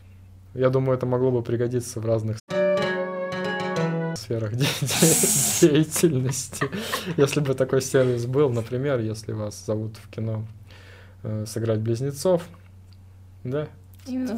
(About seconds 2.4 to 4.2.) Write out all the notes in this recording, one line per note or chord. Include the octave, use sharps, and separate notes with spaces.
F#3 D5
F#3 G#3 C#5
F#3
G#3 C#5
F#3
E3 B4